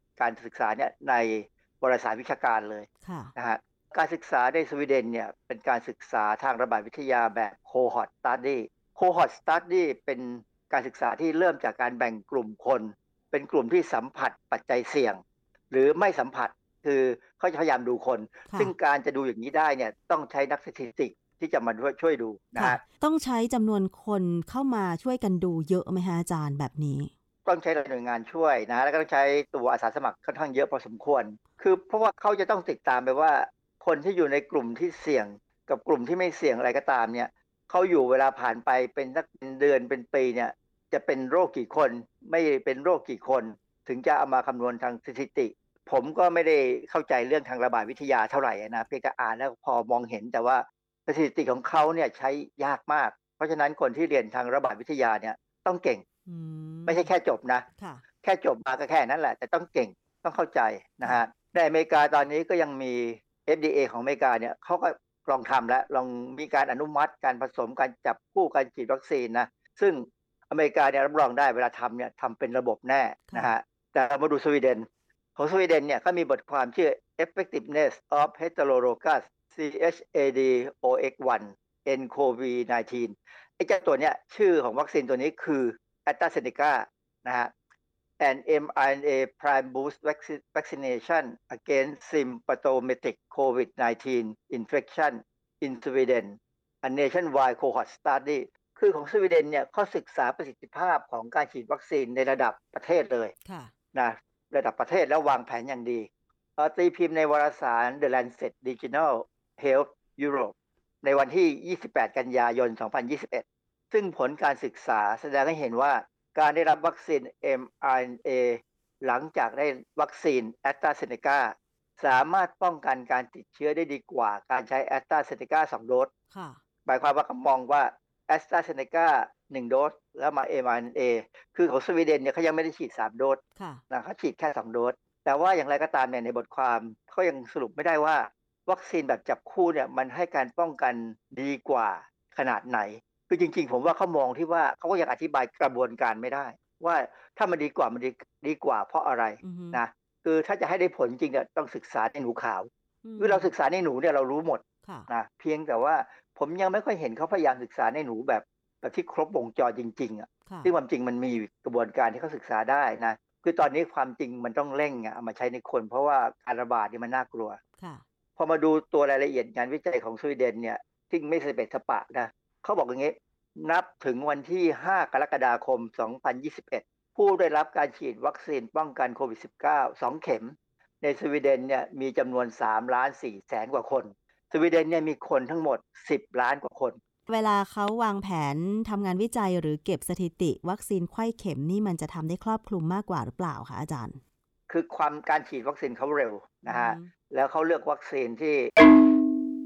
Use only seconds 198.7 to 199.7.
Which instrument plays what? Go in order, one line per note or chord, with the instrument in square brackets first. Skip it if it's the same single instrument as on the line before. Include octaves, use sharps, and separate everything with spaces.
[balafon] C4 D#4 A#4 E5